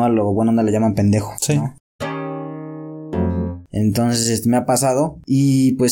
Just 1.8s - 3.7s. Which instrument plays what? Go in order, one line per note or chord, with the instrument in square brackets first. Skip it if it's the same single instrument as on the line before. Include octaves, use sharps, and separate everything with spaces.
[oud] D#3 C#4 G4
[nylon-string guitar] F2 [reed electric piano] F3 F#3 A3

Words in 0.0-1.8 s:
A lo bueno no le llaman pendejo, sí. ¿no?